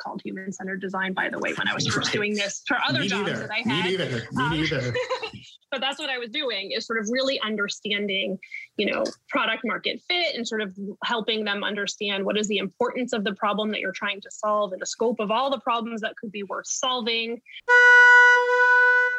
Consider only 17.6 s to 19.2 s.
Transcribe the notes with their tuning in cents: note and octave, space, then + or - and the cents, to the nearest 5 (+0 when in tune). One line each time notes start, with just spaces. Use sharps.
B4 -10
B4 +5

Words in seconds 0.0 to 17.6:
called human centered design by the way when i was first right. doing this for other Me jobs that i had Me neither. Me um, neither. but that's what I was doing is sort of really understanding, you know, product market fit and sort of helping them understand what is the importance of the problem that you're trying to solve and the scope of all the problems that could be worth solving.